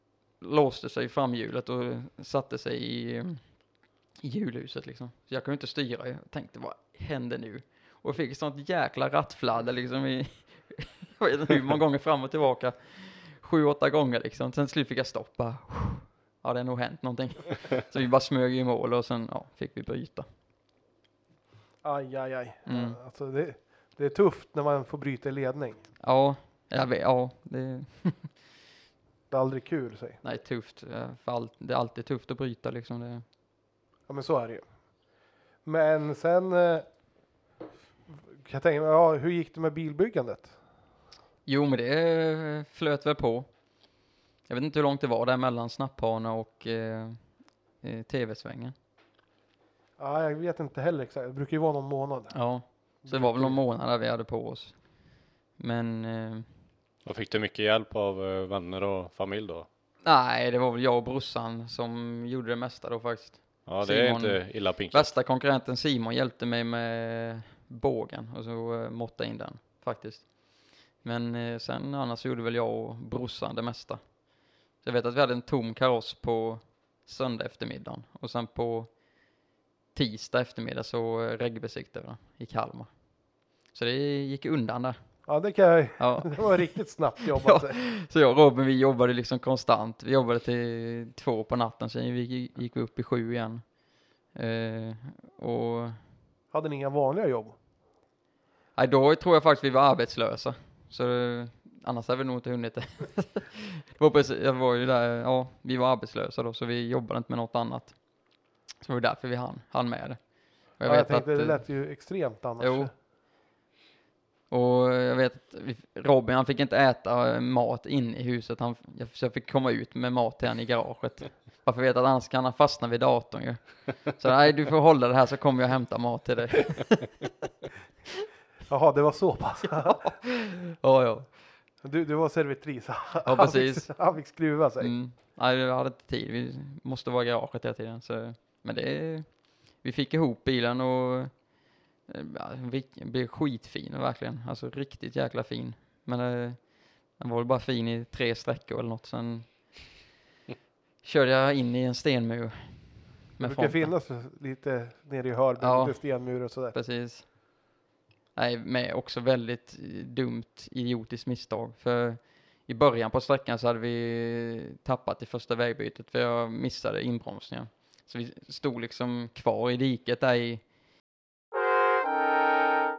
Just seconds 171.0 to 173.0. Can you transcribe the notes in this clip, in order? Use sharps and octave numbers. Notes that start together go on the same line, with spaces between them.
F#4 G#4 A#4 C5
C#4 D#4 A4 A#4 G5